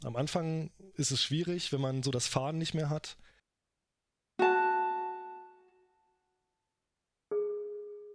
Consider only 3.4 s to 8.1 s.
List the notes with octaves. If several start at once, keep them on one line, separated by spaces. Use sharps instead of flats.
F#4 A5
G#4